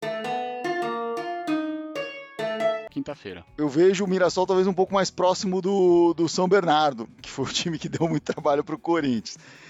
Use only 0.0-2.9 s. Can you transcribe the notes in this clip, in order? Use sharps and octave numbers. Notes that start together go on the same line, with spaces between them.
A3
B3
F4
A#3
F4
D#4
C#5
A3
E5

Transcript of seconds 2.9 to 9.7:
quinta-feira. Eu vejo o Mirassol talvez um pouco mais próximo do, do São Bernardo, que foi o time que deu muito trabalho para o Corinthians.